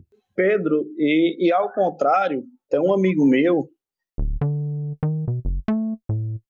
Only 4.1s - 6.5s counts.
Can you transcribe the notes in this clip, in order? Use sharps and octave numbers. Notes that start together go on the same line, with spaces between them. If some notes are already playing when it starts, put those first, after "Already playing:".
D1
D3
D#3
B2
F#1
A3
A2